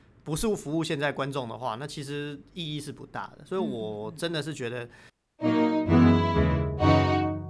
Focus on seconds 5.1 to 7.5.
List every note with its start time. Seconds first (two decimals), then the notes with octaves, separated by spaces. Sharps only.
5.41 A#2 F#3 A#3 D#4
5.88 F#2 E3 G#3 B3 E4
6.34 D#2 C#3 E3 G#3
6.80 F#2 C#3 E3 D#4 F#4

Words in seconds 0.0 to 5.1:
不是服务现在观众的话，那其实意义是不大的。所以我真的是觉得。